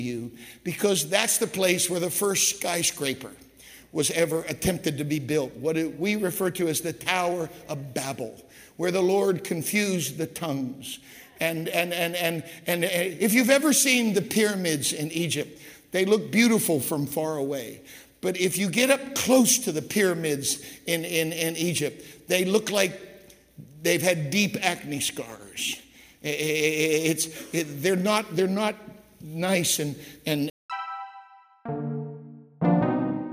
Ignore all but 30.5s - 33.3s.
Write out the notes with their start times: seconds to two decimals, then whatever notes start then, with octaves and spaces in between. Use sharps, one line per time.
30.70 G5 B5 E6
31.65 D3 A#3
32.61 D#3 F3 A#3 B3 D4
32.81 B2 G3 C4 D#4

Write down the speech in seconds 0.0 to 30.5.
you because that's the place where the first skyscraper was ever attempted to be built. What we refer to as the Tower of Babel where the Lord confused the tongues. And, and, and, and, and uh, if you've ever seen the pyramids in Egypt, they look beautiful from far away. But if you get up close to the pyramids in, in, in Egypt, they look like they've had deep acne scars. It's, it, they're, not, they're not nice and, and,